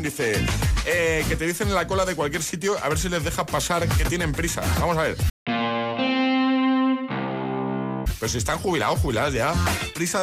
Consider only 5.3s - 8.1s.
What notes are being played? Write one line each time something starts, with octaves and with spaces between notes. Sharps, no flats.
A#2
C4
C2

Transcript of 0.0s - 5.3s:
dice eh, que te dicen en la cola de cualquier sitio a ver si les dejas pasar que tienen prisa. Vamos a ver,